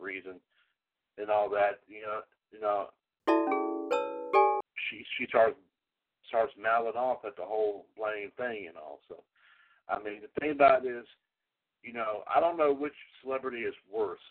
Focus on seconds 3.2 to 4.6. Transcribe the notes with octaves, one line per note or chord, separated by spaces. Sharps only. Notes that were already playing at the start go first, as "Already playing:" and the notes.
E4 F#4 A4 D5 E5 A5
C#4 G#4
B4 C#5 A5 E6
G4 A4 D5 G#5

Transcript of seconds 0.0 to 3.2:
reason and all that, you know, you know,